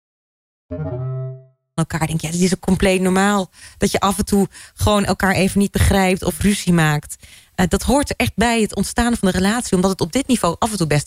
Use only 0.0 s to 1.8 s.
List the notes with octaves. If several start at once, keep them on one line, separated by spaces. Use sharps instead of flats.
F2
D#3
F#2
B2
C3